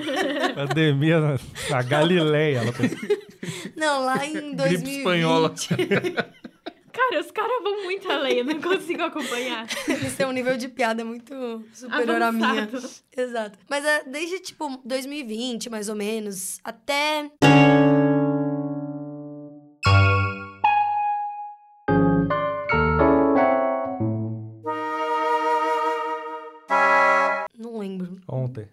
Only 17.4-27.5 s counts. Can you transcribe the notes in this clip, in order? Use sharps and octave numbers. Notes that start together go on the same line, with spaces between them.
D3 C#4 C#5
G2 C#6 F6 D#7 E7
G#5
G#1 F3 C#4 G#4 G6
D5 C6 F#6
D#2 A4 A#5 E6 F6 C#7
C#4 E4 G#4 A4 C#5 D5
C4 C#5 E5 F#5 A#5
A2
D#4 A#4
G3 C#4 D#5 E5 G#5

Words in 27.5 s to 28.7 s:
Não lembro. Ontem.